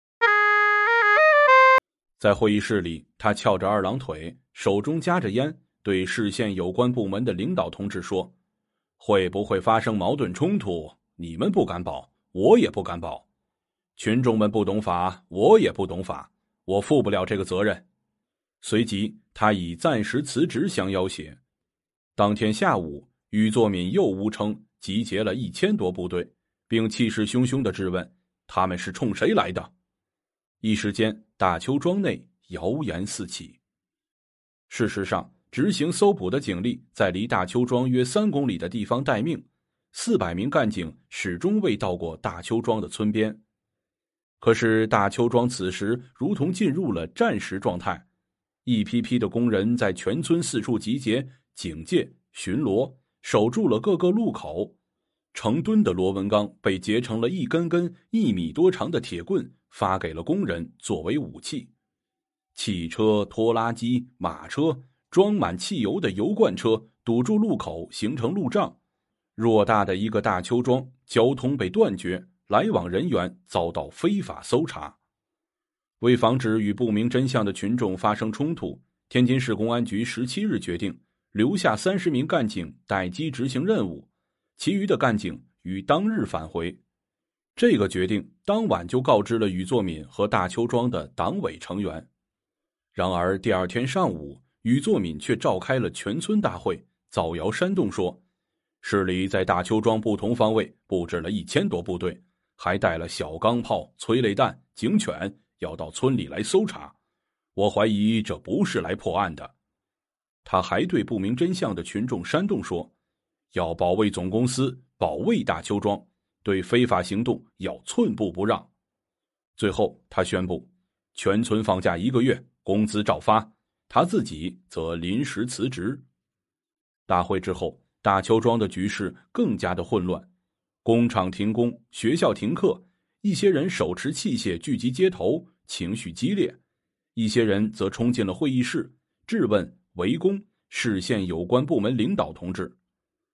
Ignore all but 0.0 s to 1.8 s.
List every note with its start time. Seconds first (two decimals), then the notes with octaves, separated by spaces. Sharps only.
0.22 A#4
0.27 G#4
0.87 A#4
1.02 G#4
1.18 D#5
1.33 D5
1.48 C5